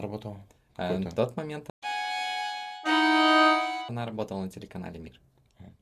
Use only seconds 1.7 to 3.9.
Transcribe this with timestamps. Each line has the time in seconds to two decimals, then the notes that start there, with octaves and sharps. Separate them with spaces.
1.83 F#5 G#5
2.85 D#4 E4 F#5